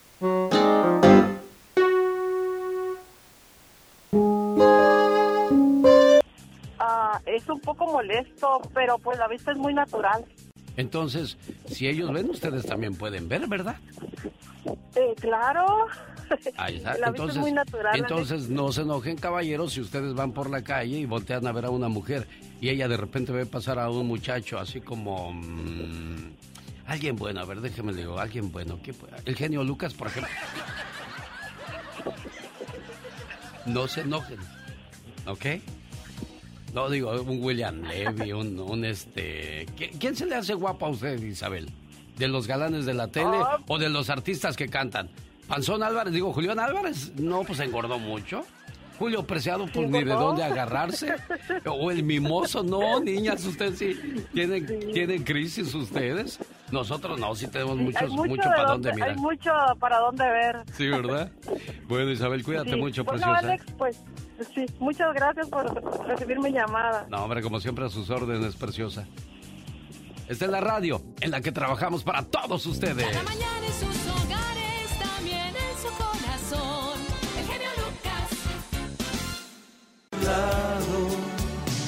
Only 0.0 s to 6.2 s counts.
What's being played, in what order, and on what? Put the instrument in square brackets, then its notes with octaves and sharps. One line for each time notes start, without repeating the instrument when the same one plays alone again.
[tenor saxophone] F#3
[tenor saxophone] G#3 [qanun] C4 D#4 D5
[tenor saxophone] F3
[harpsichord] G2 [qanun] B3 F4 A4 [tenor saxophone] C4
[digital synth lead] F#4
[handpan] G#3 G#4
[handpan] D#4 C5 [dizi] G#4
[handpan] D5
C#4
[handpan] C5 [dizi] D5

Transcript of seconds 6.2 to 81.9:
Ah, es un poco molesto, pero pues la vista es muy natural. Entonces, si ellos ven, ustedes también pueden ver, ¿verdad? Eh, claro. Ahí está. La Entonces, es muy natural. Entonces no se enojen, caballeros, si ustedes van por la calle y voltean a ver a una mujer y ella de repente ve pasar a un muchacho así como... mm, alguien bueno, a ver, déjeme le digo, alguien bueno. ¿qué El genio Lucas, por ejemplo. No se enojen, ¿ok? No digo, un William Levy, un, un este... ¿qui- ¿Quién se le hace guapo a usted, Isabel? ¿De los galanes de la tele Ah. o de los artistas que cantan? Panzón Álvarez, digo, Julián Álvarez, no, pues engordó mucho. Julio Preciado, pues ni de dónde agarrarse. O el mimoso, no, niñas, ustedes sí tienen, tienen crisis ustedes. Nosotros no, sí tenemos muchos, mucho, mucho para dónde- dónde mirar. Hay mucho para dónde ver. Sí, ¿verdad? Bueno, Isabel, cuídate Sí. mucho, Bueno, preciosa. Alex, pues sí, muchas gracias por recibir mi llamada. No, hombre, como siempre a sus órdenes, preciosa. Esta es la radio en la que trabajamos para todos ustedes. Cada mañana lado.